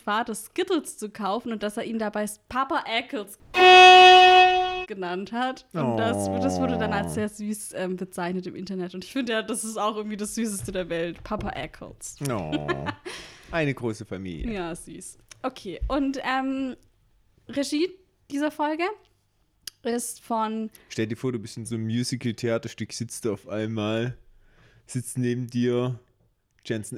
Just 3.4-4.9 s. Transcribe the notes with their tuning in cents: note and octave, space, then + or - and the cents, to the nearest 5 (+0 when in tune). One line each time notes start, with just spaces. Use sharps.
F#4 -15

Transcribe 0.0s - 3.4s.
Vater Skittles zu kaufen und dass er ihn dabei Papa Ackles